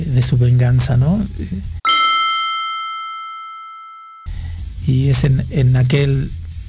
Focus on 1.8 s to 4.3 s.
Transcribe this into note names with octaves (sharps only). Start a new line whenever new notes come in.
E6 C7 G7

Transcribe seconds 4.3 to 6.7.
Y es en, en aquel,